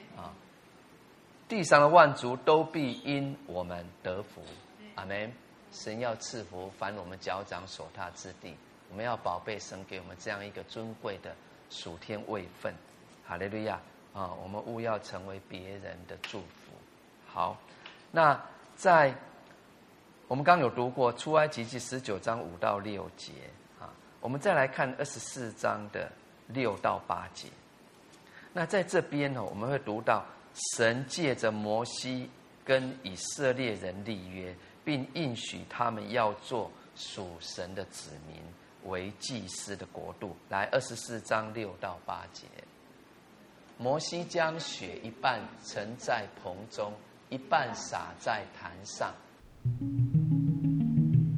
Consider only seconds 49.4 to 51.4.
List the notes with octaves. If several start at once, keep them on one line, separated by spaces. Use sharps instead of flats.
B2
C#4
B2
D#3
C#4
D#3
C#4
A#3
D#3
B2